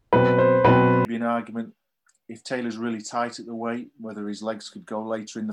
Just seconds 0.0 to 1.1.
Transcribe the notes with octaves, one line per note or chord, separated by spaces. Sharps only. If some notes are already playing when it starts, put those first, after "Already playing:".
B2 F#3 C4 B4
C5
B2 F#3 C4 B4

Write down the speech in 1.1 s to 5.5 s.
be an argument if Taylor's really tight at the weight, whether his legs could go later in the